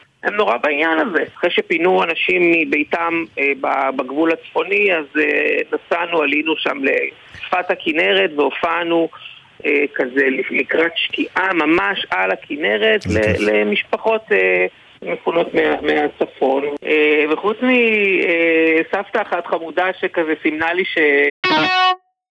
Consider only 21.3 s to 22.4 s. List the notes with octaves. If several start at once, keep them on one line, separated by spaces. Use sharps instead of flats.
F#4
D#4
D#3
F#4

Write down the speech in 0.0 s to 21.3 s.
הם נורא בעניין הזה. אחרי שפינו אנשים מביתם אה, בגבול הצפוני, אז אה, נסענו, עלינו שם לשפת הכנרת והופענו אה, כזה לקראת שקיעה ממש על הכנרת למשפחות אה, מפונות מה, מהצפון. אה, וחוץ מסבתא אחת חמודה שכזה סימנה לי ש,